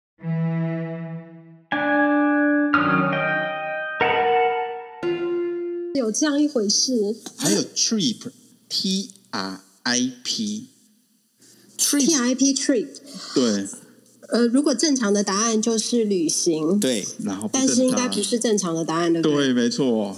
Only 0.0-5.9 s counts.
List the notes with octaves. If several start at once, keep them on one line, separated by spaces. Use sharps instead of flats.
E3
D4 G#5
D#3 F#3 C#4 D#6 F6
D#5 G5
A#4 F#5 G#5 A5 B5
F4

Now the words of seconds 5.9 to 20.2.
有这样一回事还有 trip，T R I P，？T Trip，I P trip，对，呃，如果正常的答案就是旅行，对，然后但是应该不是正常的答案，对不对？对，没错。